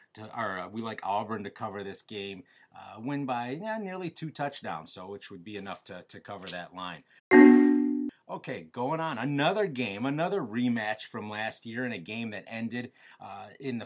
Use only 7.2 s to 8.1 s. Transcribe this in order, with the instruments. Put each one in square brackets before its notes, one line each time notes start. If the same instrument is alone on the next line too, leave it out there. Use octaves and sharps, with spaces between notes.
[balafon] B3 D4 F#4